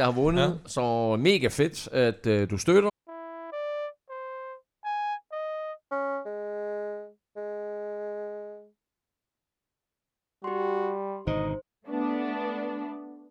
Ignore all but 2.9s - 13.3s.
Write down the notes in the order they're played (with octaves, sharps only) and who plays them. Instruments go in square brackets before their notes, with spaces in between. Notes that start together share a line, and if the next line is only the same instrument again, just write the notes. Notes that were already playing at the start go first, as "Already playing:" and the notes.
[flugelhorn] E4
D5
C5
G#5
D#5
[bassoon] C#4
G#3
G#3
[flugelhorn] G3 [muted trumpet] F#4 [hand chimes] G4 C6
[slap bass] G#1 B2 D3 [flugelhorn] D#4 [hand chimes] C5 [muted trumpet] D#5
[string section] A3 B3 D4